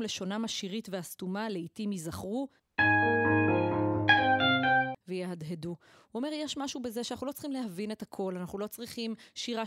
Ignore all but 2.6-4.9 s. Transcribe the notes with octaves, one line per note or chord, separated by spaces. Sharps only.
G#2 G#5
A#3
G#2
F3
G#2
G#2
G#5
C4 G5
C3 F5
C4 G5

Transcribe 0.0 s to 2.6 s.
לשונם השירית והסתומה, לעתים ייזכרו